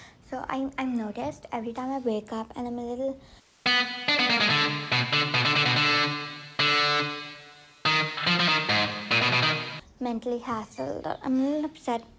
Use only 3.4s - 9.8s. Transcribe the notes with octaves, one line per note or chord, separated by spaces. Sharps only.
B3
D4
B3
A#3
G#3
D3
B2
D3
B2
D3
D3
B2
D3
D3
D#3
F3
F3
D#3
G#2
A#2
B2
B2
D#3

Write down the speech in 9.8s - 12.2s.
mentally hassled or I'm a little upset